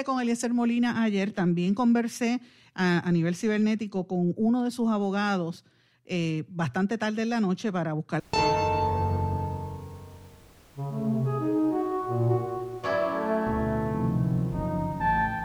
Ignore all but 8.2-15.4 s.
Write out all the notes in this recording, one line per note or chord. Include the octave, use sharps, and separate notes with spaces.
F#1 E2 D#3 D#4 A4 A5
C#3
A3
C3
G#4
D#4
F#4
A#2
F#4
F#3 C#4 E4 D5
A3
D1 B2
C3 D#3 F3
F#1 F#2 F3 D#4
A1 G5 A5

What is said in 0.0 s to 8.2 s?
con Eliezer Molina ayer, también conversé a, nivel cibernético con uno de sus abogados eh, bastante tarde en la noche para buscar